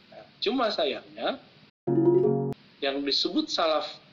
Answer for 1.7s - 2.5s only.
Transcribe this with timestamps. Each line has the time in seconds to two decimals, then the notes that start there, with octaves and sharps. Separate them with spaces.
1.87 C#3 F#3 A#3 F4
1.95 E4
2.05 F4
2.14 F#4
2.23 C#3 F#3 A#3 G#4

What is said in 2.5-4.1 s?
yang disebut salaf